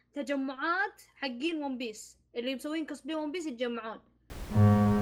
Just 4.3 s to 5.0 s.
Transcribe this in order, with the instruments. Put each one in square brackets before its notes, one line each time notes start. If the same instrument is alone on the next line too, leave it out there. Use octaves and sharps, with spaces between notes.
[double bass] G#2